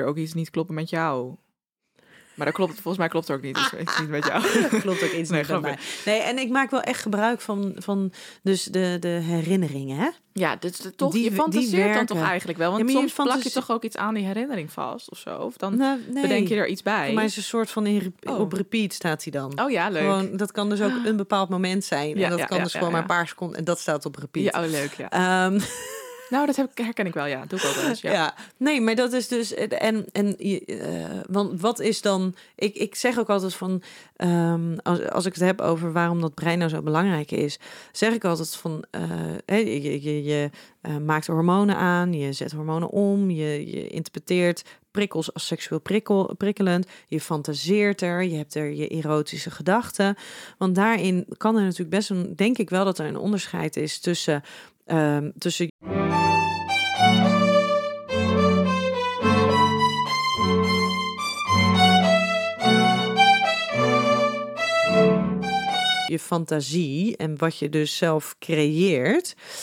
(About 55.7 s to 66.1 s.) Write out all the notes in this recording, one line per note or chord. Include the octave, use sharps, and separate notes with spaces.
F#2 E3 G3
A5
G5
A2 F#3 A3 F#5
D5
F#2 F#3 A3 C5
D5
C5
B4
G2 D3 A3 C5
B5
B5
C6
F#2 F#3 A3
C6
D6
G2 F#3 A3 C6
F#5
E5
B2 F#3 A3 F#5
G5
E5
B2 A3 D5
E5
E2 D3 F#3 A3
G5
F#5